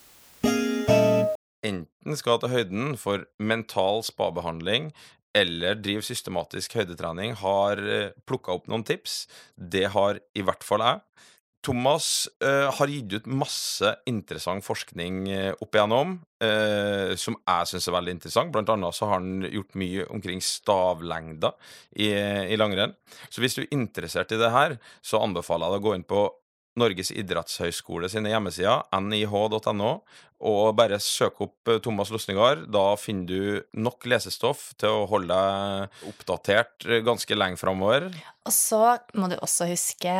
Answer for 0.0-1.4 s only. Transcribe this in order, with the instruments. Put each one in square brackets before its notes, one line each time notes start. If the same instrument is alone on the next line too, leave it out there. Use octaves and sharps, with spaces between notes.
[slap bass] A#3 C4 [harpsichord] G#4 D#5 F5
[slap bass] A#2 G3 [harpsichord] A3 C#4 E4 [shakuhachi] D#5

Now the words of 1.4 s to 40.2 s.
enten skal til høyden for mental spabehandling eller driver systematisk høydetrening, har plukka opp noen tips. Det har i hvert fall jeg. Thomas uh, har gitt ut masse interessant forskning eh, opp igjennom, uh, som jeg syns er veldig interessant. Blant annet så har han gjort mye omkring stavlengder i, i langrenn. Så hvis du er interessert i det her, så anbefaler jeg deg å gå inn på Norges idrettshøyskole sine hjemmesider, nih.no, og bare søk opp eh, Thomas Losnegard. Da finner du nok lesestoff til å holde deg oppdatert eh, ganske lenge framover. Og så må du også huske